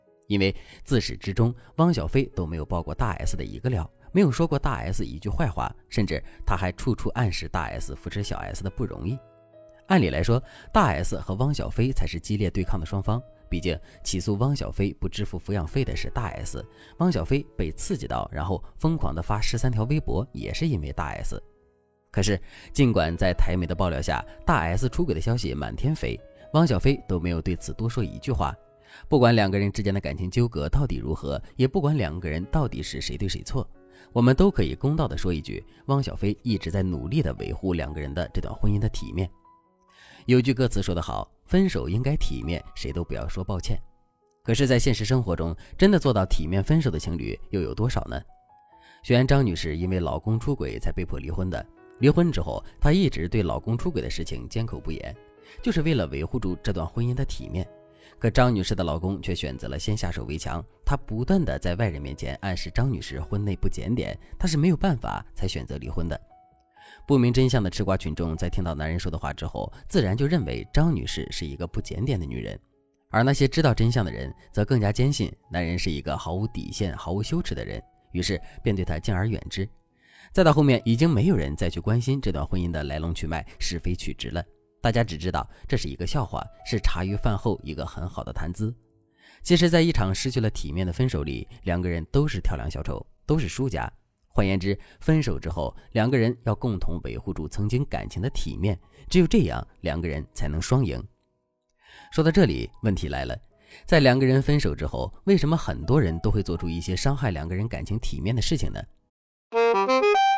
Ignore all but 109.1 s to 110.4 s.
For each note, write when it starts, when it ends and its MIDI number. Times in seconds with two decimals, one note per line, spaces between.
109.55 109.73 58
109.74 109.83 55
109.88 109.97 60
110.02 110.11 68
110.15 110.33 79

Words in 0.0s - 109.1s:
因为自始至终，汪小菲都没有爆过大 S 的一个料，没有说过大 S 一句坏话，甚至他还处处暗示大 S 扶持小 S 的不容易。按理来说，大 S 和汪小菲才是激烈对抗的双方。毕竟，起诉汪小菲不支付抚养费的是大 S，汪小菲被刺激到，然后疯狂的发十三条微博，也是因为大 S。可是，尽管在台媒的爆料下，大 S 出轨的消息满天飞，汪小菲都没有对此多说一句话。不管两个人之间的感情纠葛到底如何，也不管两个人到底是谁对谁错，我们都可以公道的说一句：汪小菲一直在努力的维护两个人的这段婚姻的体面。有句歌词说得好，分手应该体面，谁都不要说抱歉。可是，在现实生活中，真的做到体面分手的情侣又有多少呢？虽然张女士因为老公出轨才被迫离婚的，离婚之后，她一直对老公出轨的事情缄口不言，就是为了维护住这段婚姻的体面。可张女士的老公却选择了先下手为强，他不断的在外人面前暗示张女士婚内不检点，他是没有办法才选择离婚的。不明真相的吃瓜群众在听到男人说的话之后，自然就认为张女士是一个不检点的女人，而那些知道真相的人则更加坚信男人是一个毫无底线、毫无羞耻的人，于是便对他敬而远之。再到后面，已经没有人再去关心这段婚姻的来龙去脉、是非曲直了，大家只知道这是一个笑话，是茶余饭后一个很好的谈资。其实，在一场失去了体面的分手里，两个人都是跳梁小丑，都是输家。换言之，分手之后，两个人要共同维护住曾经感情的体面，只有这样，两个人才能双赢。说到这里，问题来了，在两个人分手之后，为什么很多人都会做出一些伤害两个人感情体面的事情呢？